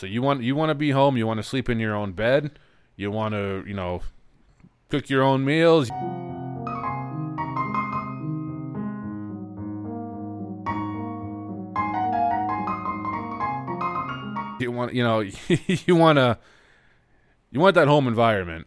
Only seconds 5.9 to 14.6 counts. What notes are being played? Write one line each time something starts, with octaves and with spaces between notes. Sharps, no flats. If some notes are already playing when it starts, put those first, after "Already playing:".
Already playing: C3 F#5 A#5
F3
C3
A#3
D#6
C#6
C3 G#5 C6
D#3
C3 A#5 C#6
C6 D#6
G#3
C6 D#6
C3 C6 D#6
D#3
C3
G#3
G#2
F#3
G#2
A#3
G#2
F#3
G#2 A#5 C#6
A#3
G#2
F#3
G#2 G#5 C6
F#5 A#5
A#3
F5 G#5
G#2 F#5 A#5
G#5 C6
F#3
C6 D#6
G#2 C6 D#6
C6
A#3 A#5 C#6
C#6
C3 G#5 C6
F3 A#5 C#6
C6 D#6
C3 C6 D#6
C#6 F6
G#3
A#5 C#6